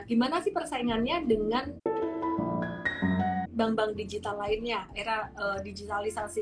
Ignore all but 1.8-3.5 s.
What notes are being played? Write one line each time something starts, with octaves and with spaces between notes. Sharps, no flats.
A4
E4
B5
A#1
G#6
A#6
F#2
F#5